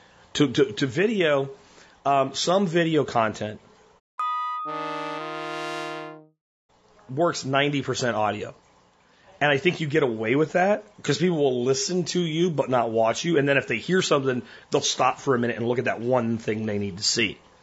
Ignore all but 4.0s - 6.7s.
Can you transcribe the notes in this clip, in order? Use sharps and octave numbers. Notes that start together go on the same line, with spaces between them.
B5 D#6
D#3 D4
F4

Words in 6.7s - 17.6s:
works 90% audio. And I think you get away with that because people will listen to you but not watch you. And then if they hear something, they'll stop for a minute and look at that one thing they need to see.